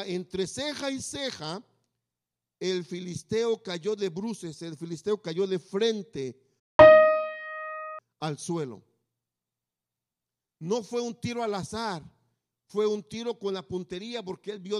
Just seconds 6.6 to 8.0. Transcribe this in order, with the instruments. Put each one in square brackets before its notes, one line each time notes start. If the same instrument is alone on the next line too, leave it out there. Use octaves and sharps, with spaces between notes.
[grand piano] D#5